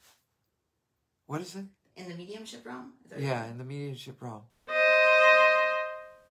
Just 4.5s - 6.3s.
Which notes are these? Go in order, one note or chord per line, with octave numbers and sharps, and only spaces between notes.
C5 D#5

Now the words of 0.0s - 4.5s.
what is it? In the mediumship realm? Yeah, in the mediumship realm.